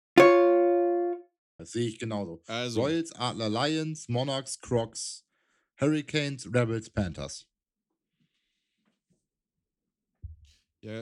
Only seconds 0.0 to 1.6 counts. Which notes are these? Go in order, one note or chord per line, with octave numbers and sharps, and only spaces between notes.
F4 C#5